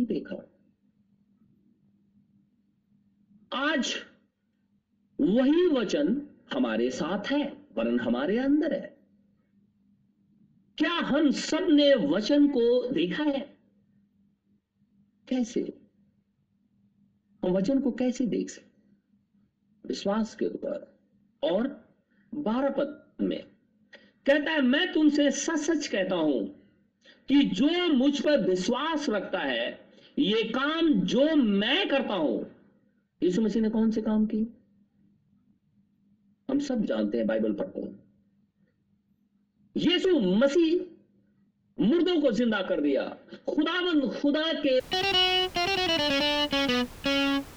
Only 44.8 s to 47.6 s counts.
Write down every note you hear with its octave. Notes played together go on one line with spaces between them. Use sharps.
F#4
G4
F#4
F4
G4
F#4
E4
D4
C#4
D4
C#4
B3
C#4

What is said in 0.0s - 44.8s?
देखा? आज वही वचन हमारे साथ है, वरन हमारे अंदर है। क्या हम सबने वचन को देखा है? कैसे? हम वचन को कैसे देख सकते विश्वास के ऊपर। और बारह पद में कहता है, मैं तुमसे सच सच कहता हूँ कि जो मुझ पर विश्वास रखता है, ये काम जो मैं करता हूँ, यीशु मसीह ने कौन से काम किए? हम सब जानते हैं बाइबल पढ़ते हैं। यीशु मसीह मुर्दों को ज़िंदा कर दिया। खुदावन, खुदा के